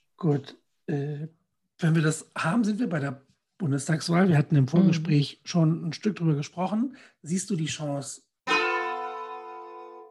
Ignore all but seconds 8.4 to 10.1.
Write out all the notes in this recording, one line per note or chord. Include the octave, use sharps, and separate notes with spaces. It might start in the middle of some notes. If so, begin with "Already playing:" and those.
B3 F4 A4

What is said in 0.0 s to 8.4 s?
Gut. Äh, wenn wir das haben, sind wir bei der Bundestagswahl. Wir hatten im Vorgespräch mhm. schon ein Stück darüber gesprochen. Siehst du die Chance,